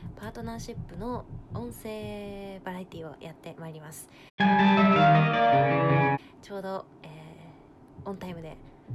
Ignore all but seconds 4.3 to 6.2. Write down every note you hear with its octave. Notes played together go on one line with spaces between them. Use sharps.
G3 G#5
G3 A5
G3 E5
D#3 F5
A#3 D#5
A#3 D5
C#3
E3
C#3